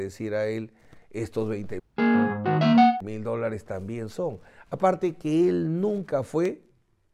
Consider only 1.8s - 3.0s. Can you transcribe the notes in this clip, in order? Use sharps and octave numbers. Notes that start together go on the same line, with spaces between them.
A#3 G#4
G#2
G#2
D#3 F#4
A#3 E5
F#5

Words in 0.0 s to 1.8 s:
decir a él estos 20